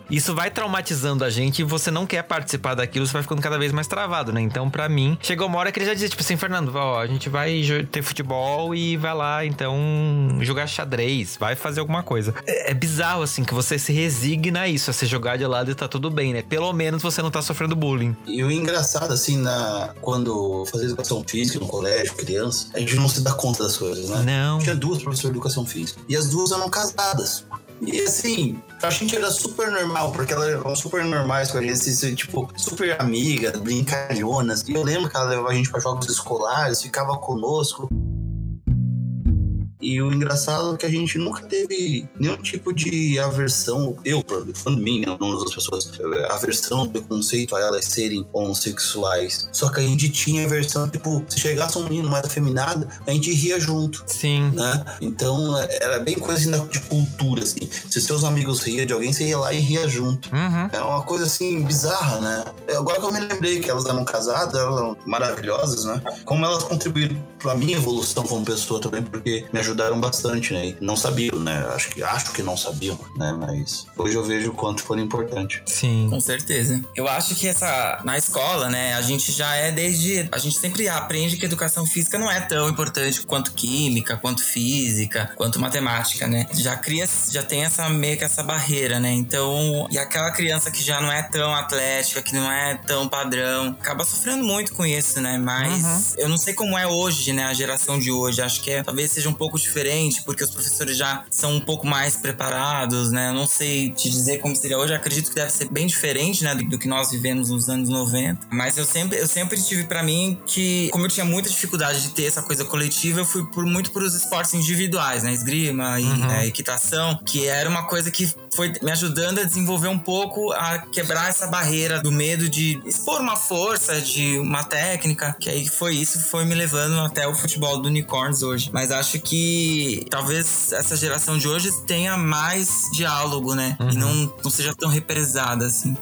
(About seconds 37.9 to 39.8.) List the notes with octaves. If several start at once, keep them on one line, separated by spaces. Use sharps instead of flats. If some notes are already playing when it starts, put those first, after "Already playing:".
A1 D2
B2 F#3
G#1 E2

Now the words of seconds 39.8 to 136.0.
E o engraçado é que a gente nunca teve nenhum tipo de aversão, eu, falando de mim, né, não das outras pessoas, aversão, preconceito a elas serem homossexuais. Só que a gente tinha aversão, tipo, se chegasse um menino mais afeminado, a gente ria junto Sim. né? Então era bem coisa assim, de cultura, assim. Se seus amigos riam de alguém, você ia lá e ria junto. Uhum. É uma coisa assim bizarra, né? Agora que eu me lembrei que elas eram casadas, elas eram maravilhosas, né? Como elas contribuíram pra minha evolução como pessoa também, porque me ajudaram bastante, né? E não sabiam, né? Acho que acho que não sabiam, né? Mas hoje eu vejo o quanto foram importantes. Sim. Com certeza. Eu acho que essa na escola, né, a gente já é desde a gente sempre aprende que educação física não é tão importante quanto química, quanto física, quanto matemática, né? Já cria já tem essa meio que essa barreira, né? Então, e aquela criança que já não é tão atlética, que não é tão padrão, acaba sofrendo muito com isso, né? Mas eu não sei como é hoje, né, a geração de hoje. Acho que é, talvez seja um pouco diferente, porque os professores já são um pouco mais preparados, né? Eu não sei te dizer como seria hoje. Eu acredito que deve ser bem diferente, né, do, do que nós vivemos nos anos 90. Mas eu sempre, eu sempre tive pra mim que, como eu tinha muita dificuldade de ter essa coisa coletiva, eu fui por muito por os esportes individuais, né? Esgrima e né, equitação, que era uma coisa que foi me ajudando a desenvolver um pouco, a quebrar essa barreira do medo de expor uma força, de uma técnica, que aí foi isso, foi me levando até o futebol do Unicorns hoje. Mas acho que talvez essa geração de hoje tenha mais diálogo, né? E não, não seja tão represada assim.